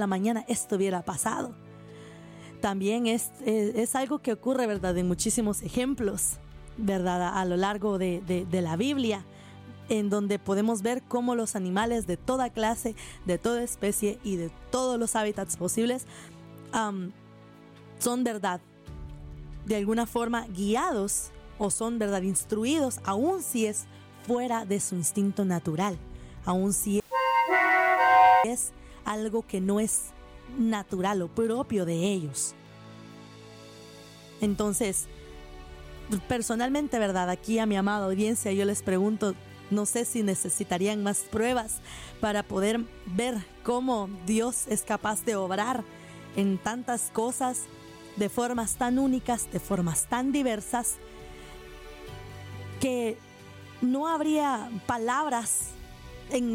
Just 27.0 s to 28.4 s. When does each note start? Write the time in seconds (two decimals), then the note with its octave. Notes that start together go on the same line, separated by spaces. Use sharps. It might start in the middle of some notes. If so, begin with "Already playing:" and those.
27.12 C5 A#5
27.48 E4 F#4 E5 F5
27.96 C5 F#5 A#5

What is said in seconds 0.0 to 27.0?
la mañana esto hubiera pasado? También es, es, algo que ocurre, ¿verdad? En muchísimos ejemplos, ¿verdad? A, lo largo de, de, la Biblia, en donde podemos ver cómo los animales de toda clase, de toda especie y de todos los hábitats posibles son verdad, de alguna forma guiados o son verdad instruidos, aun si es fuera de su instinto natural, aun si